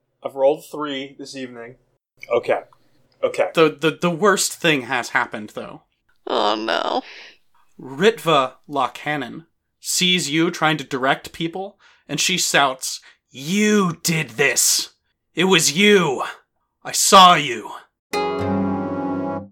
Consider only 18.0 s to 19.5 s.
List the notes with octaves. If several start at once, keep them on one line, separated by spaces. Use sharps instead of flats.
F#2 E3 C#4 G#4
G2 C4